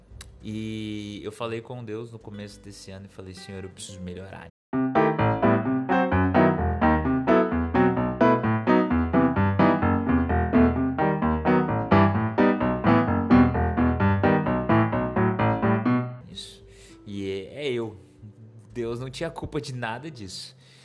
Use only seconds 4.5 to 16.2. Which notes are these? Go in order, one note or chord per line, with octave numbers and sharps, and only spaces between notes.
C3
D#3 A3 E4 G4
A1
A2 G3 B3 E4
C3
F#3 C4 F#4 C5
F#2
D#3 F#3 B3 E4
E1
D#2 D#3
C3
F#3 B3 E4 A4
E2
B2 F#3 C4
B1
B2 A3 E4 B4
A2
F#3 B3 D#4
E2
C3 E3 B3
G2
E3 G3 B3 D#4
F#1
E2 C3
E1
E2 B2 A3
C3
D#3 G3
D#2
D#3 F#3 B3
A1
G2 E3 G3
A2
G3 B3 D#4
B1
A2 E3 B3
F#1
E2 B2 G3 C4
E1
E2 B2
G2
D#3 G3 B3
B1
A2 E3
B1
A2 F#3
A1
A2 G3
B2